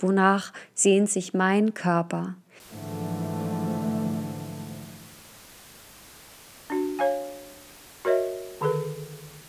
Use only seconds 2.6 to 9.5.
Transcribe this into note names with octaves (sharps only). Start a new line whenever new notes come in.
G#2 D3 E3 F3 A3
D4 F#4
C#5 F5 G#5
F#4 A#4 C#5 D#5 E5
D3 D#3 G#4 A4 B4